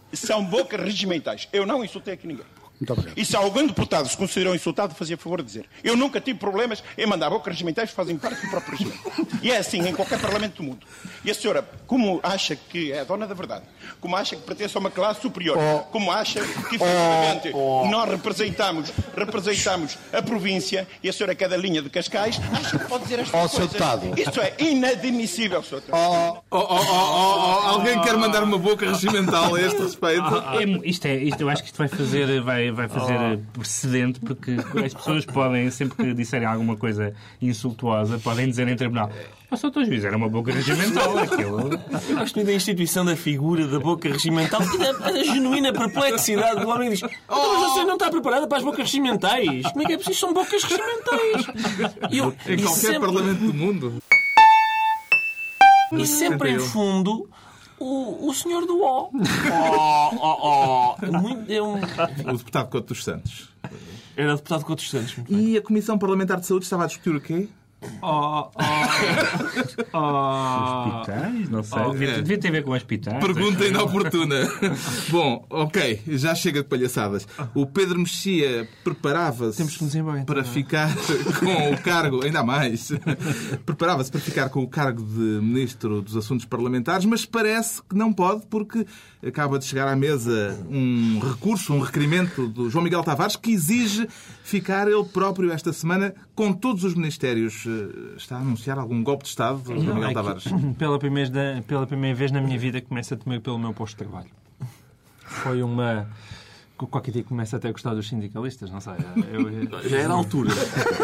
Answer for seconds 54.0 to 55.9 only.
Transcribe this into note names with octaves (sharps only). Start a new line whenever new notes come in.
C#7
A5
E7
G5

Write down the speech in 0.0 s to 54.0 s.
São bocas regimentais. Eu não insultei aqui ninguém. Muito obrigado. E se algum deputado se considerou insultado, fazia favor de dizer. Eu nunca tive problemas em mandar bocas regimentais que fazem parte do próprio regimento. E é assim em qualquer parlamento do mundo. E a senhora, como acha que é a dona da verdade, como acha que pertence a uma classe superior, Oh. como acha que efetivamente nós representamos, representamos a província e a senhora que é da linha de Cascais, acha que pode dizer estas Oh. Deputado. Isto é inadmissível, Sr. Deputado. Oh, Oh, oh, oh, oh, oh, alguém quer mandar uma boca regimental a este respeito? É, isto é, isto, eu acho que isto vai fazer, vai, vai fazer eh, precedente, porque as pessoas podem, sempre que disserem alguma coisa insultuosa, podem dizer em tribunal: O Sr. Dr. Juiz era uma boca regimental. Aquilo. Eu gosto muito da instituição da figura da boca regimental e da, da genuína perplexidade do homem que diz "Oh, mas você não está preparada para as bocas regimentais. Como é que é preciso? São bocas regimentais. E, eu, Em e qualquer sempre, parlamento do mundo.